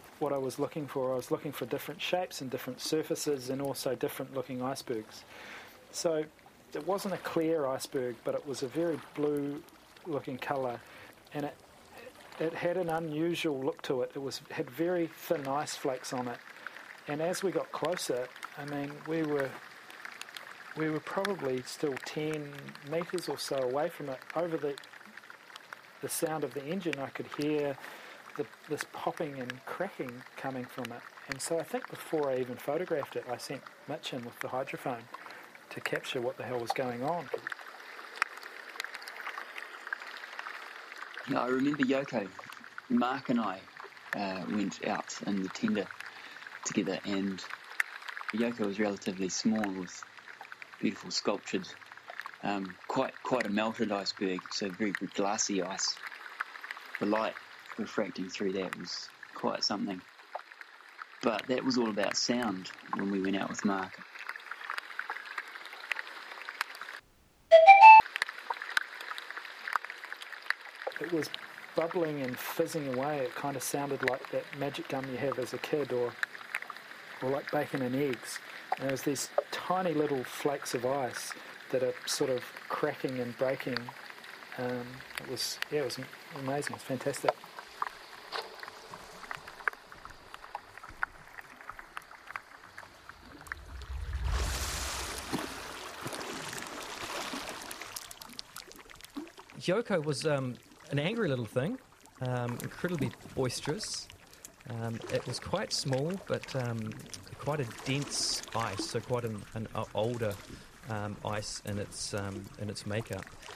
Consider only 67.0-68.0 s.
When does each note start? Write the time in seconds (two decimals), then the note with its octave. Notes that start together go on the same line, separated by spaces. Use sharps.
67.52 E5
67.66 G5
67.81 A5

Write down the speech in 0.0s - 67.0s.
what I was looking for. I was looking for different shapes and different surfaces and also different looking icebergs. So it wasn't a clear iceberg, but it was a very blue looking colour, and it it had an unusual look to it. It was had very thin ice flakes on it, and as we got closer, I mean, we were we were probably still 10 metres or so away from it. Over the the sound of the engine, I could hear the, this popping and cracking coming from it. And so I think before I even photographed it, I sent Mitch in with the hydrophone to capture what the hell was going on. I remember Yoko. Mark and I uh, went out in the tender together, and Yoko was relatively small with beautiful sculptured, um, quite quite a melted iceberg, so very, glassy ice. The light refracting through that was quite something. But that was all about sound when we went out with Mark.